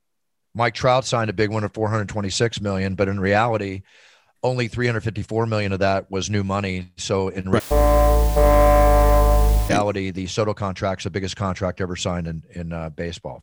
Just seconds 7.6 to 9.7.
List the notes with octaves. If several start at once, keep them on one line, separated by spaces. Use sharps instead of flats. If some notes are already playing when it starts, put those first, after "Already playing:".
A1 D3
G#1 D3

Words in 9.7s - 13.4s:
reality, the Soto contract's the biggest contract ever signed in in uh, baseball.